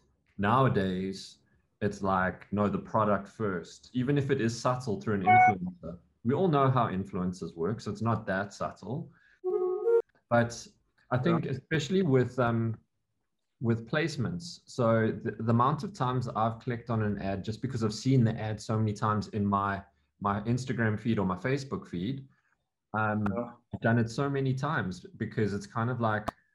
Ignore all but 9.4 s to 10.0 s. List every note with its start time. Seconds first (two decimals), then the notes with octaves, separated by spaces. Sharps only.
9.44 F#4
9.51 G#4
9.59 F#4
9.85 A#4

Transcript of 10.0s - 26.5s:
But I think, especially with um, with placements. So the, the, amount of times I've clicked on an ad just because I've seen the ad so many times in my my Instagram feed or my Facebook feed. Um, I've done it so many times because it's kind of like